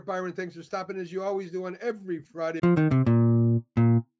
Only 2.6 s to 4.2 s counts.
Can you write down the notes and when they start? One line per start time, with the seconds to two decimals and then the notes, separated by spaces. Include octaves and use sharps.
2.63 F3
2.77 D#3
2.91 C3
3.06 A#2
3.77 A#2